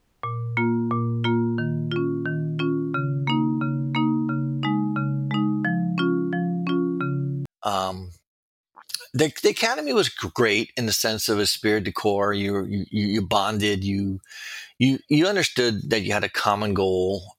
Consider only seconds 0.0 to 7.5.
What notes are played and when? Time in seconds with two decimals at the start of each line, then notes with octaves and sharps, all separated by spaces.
0.23 A#2
0.57 A#3 F4
0.91 A#2
1.24 A#3 F4
1.58 D#3
1.92 C#4 F4
2.25 D#3
2.59 C#4 F4
2.94 C#3
3.27 A#3 D#4
3.61 C#3
3.95 A#3 D#4
4.29 C#3
4.63 G#3 D#4
4.96 C#3
5.31 G#3 D#4
5.65 F3
5.98 C#4 F4
6.33 F3
6.67 C#4 F4
7.01 C#3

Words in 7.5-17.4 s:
Um, the, the academy was great in the sense of a spirit de corps. You, you, you bonded, you, you, you understood that you had a common goal.